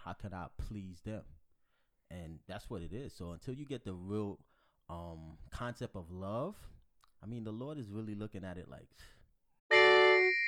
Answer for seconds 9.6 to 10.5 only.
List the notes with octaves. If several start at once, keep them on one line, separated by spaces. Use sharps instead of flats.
F#4 A4 D5 A#6 C7 D7